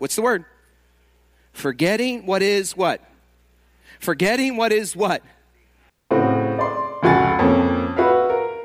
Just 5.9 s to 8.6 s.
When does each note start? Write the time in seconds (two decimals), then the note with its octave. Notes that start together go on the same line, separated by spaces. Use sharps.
6.11 A2 C#3 C4 F#4
6.59 D5 C6
7.03 F1 C#2 F#4 G#5 A6
7.39 F2 F3 A#3 C#4
7.97 F#4 B4 E5 F5
8.30 A#4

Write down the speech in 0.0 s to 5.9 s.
What's the word? Forgetting what is what? Forgetting what is what?